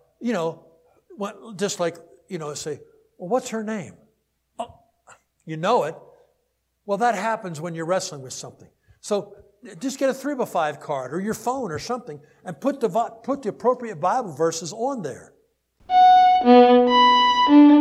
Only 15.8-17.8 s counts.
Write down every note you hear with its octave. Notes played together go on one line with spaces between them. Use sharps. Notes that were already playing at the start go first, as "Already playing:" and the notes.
F#5
B3
B5
D4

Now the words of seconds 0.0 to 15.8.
you know, just like, you know, say, well, what's her name? Oh, you know it. Well, that happens when you're wrestling with something. So just get a three by five card or your phone or something and put the, put the appropriate Bible verses on there.